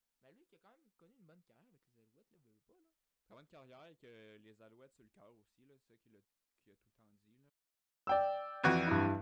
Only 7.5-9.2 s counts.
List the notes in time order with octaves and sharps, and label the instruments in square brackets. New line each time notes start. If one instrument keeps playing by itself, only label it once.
[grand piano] D5 G5 E6
[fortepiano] F2 E3 F#4
[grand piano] G2 E4